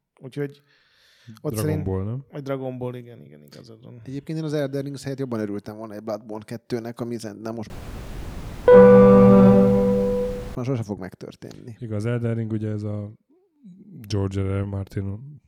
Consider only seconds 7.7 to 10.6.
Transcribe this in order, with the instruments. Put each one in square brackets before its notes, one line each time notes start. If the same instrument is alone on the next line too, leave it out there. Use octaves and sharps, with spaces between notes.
[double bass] B2 G3 [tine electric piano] B4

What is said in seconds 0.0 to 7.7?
Úgyhogy ott Dragon szerint, Ball, nem? vagy Dragon Ball, igen, igen, igazad van. Egyébként én az Elden Rings helyett jobban örültem volna egy Bloodborne 2-nek, ami nem most